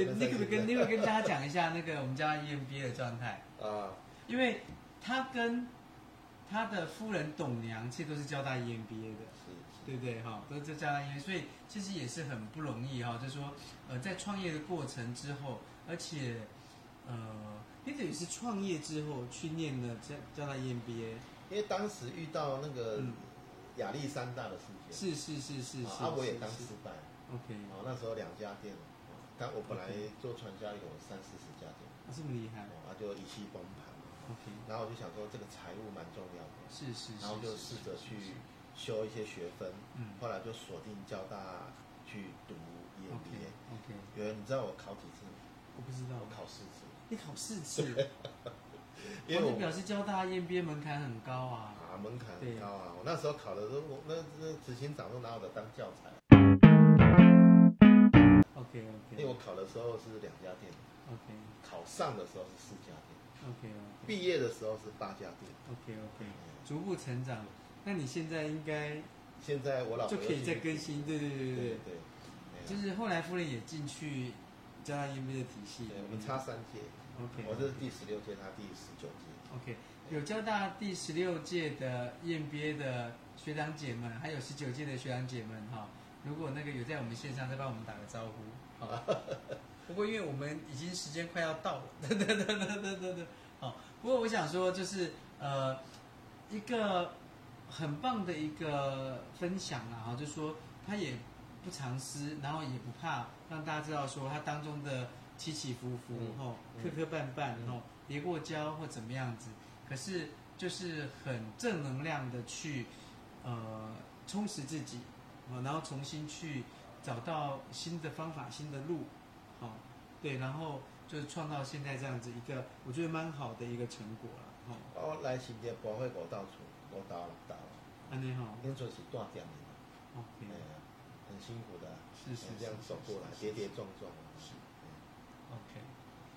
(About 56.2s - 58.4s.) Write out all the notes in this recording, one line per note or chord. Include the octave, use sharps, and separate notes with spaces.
D2 G2 C#4
D#3 G#3 A3
E2 A2 D#3
F3 A3 B3 C4
G#3 B3
B1 F#2 A#2 D4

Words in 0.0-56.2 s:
对，你可不可以跟你可不可以跟大家讲一下那个我们交大 EMBA 的状态？啊。因为他跟。他的夫人董娘其实都是交大 EMBA 的，是，是。对不对？哈？都是交大 EMBA，所以其实也是很不容易哈。就是说，呃，在创业的过程之后，而且，呃，你等于是创业之后去念了交交大 EMBA，因为当时遇到那个亚历山大的事件，是是是是是，啊，我也当失败，OK，哦，那时候两家店，但我本来做传销有三四十家店，啊，这么厉害，啊，就一气崩盘。然后我就想说，这个财务蛮重要的，是是，是，然后就试着去修一些学分，嗯，后来就锁定交大去读 EMBA。OK，有人你知道我考几次？我不知道，我考四次。你考四次？因为我表示交大 EMBA 门槛很高啊。啊，门槛很高啊！我那时候考的时候，我那那执行长都拿我的当教材。